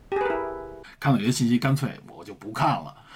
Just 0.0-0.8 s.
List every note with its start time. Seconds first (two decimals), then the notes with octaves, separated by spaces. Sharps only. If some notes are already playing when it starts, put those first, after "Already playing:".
0.12 G4
0.16 G#4
0.21 B4
0.25 A#4
0.30 E4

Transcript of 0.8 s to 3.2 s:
看到有些信息，干脆我就不看了，